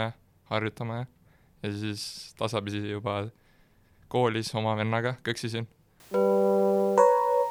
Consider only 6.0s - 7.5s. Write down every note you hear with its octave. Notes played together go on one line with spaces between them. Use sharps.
G3 B4
B4 C#5 A#5